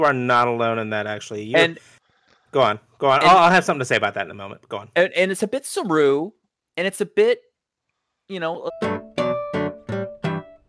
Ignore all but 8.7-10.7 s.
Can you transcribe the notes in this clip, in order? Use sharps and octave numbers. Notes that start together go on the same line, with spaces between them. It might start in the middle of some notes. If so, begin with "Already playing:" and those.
Already playing: E5
G2 F#3 A3
E2 B2 F#3 D5
F#2 D3 A3
A2 G3
G2 E3 G3 E5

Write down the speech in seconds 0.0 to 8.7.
are not alone in that, actually. You, And go on, go on. and- I'll, I'll have something to say about that in a moment. Go on. and, and it's a bit Saru, and it's a bit, you know, a